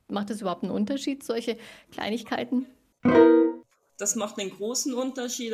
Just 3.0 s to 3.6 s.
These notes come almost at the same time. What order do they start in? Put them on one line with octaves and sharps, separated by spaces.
B3 C5 E4 A#4